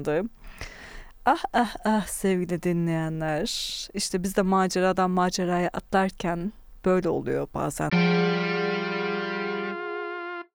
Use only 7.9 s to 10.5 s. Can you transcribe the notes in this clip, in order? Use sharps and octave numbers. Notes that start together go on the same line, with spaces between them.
F3 G3 F4 G#4 F#5 G5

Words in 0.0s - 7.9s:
de. Ah ah ah sevgili dinleyenler. İşte biz de maceradan maceraya atlarken böyle oluyor bazen